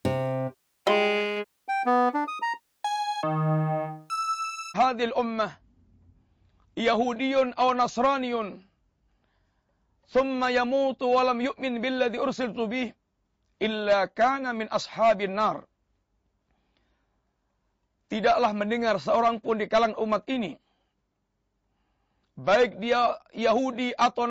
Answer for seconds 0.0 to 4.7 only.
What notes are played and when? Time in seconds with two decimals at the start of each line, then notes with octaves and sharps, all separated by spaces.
0.05 C3
0.87 G3 G#3 F4 D#5
1.68 G5
1.86 B3
2.14 D4
2.28 D#6
2.42 A#5
2.84 G#5
3.23 D#3
4.10 E6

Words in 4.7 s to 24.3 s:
hadhil ummah. Yahudiyun atau Nasraniyun thumma yamutu wa lam yu'min billadhi ursiltu bih illa kana min ashabin nar. Tidaklah mendengar seorang pun di kalangan umat ini baik dia Yahudi atau